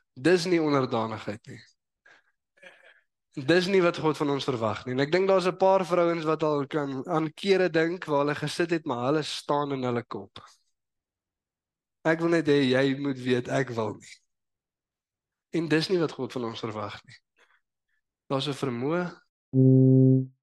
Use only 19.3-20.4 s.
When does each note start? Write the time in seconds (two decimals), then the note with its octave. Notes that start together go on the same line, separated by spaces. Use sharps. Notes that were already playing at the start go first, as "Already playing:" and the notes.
19.54 C3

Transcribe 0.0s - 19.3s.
Dis nie onderdanigheid nie. Dis nie wat God van ons verwag nie. En ek dink daar's 'n paar vrouens wat al kan aan kere dink waar hulle gesit het, maar hulle staan in hulle kop. Ek wil net hê jy moet weet ek wil nie. En dis nie wat God van ons verwag nie. Daar's 'n vermoë